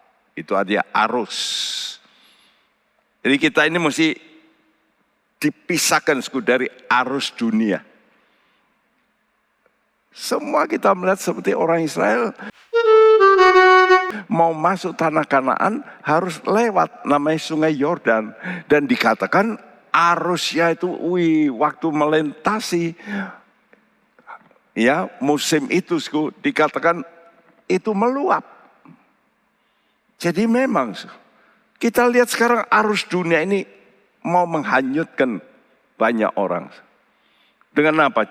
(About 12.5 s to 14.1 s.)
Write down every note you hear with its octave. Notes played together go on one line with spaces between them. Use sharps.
A#4
A4
G4
F#4
F#4
F#4